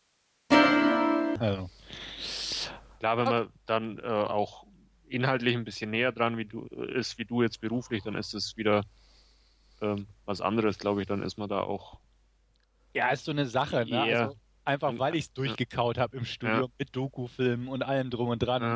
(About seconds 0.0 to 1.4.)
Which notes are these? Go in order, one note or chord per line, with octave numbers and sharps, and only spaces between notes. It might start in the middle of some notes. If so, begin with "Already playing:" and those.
A#3 D4 E4 C5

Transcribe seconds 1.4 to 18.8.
Also. Klar, wenn man dann äh, auch inhaltlich ein bisschen näher dran wie du, ist, wie du jetzt beruflich, dann ist es wieder ähm, was anderes, glaube ich. Dann ist man da auch. Ja, ist so eine Sache, ne? Also einfach weil ich es durchgekaut habe im Studium ja. mit Dokufilmen und allem drum und dran ja.